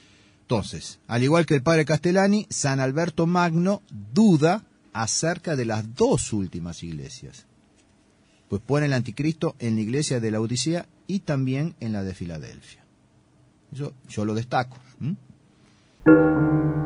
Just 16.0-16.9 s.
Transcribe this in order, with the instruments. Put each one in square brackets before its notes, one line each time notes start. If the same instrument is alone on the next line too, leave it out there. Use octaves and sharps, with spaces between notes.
[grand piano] D#2 D#3 [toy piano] D#4 G4 B4
[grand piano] D3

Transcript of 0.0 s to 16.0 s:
Entonces, al igual que el padre Castellani, San Alberto Magno duda acerca de las dos últimas iglesias. Pues pone el anticristo en la iglesia de la Odisea y también en la de Filadelfia. Eso yo lo destaco.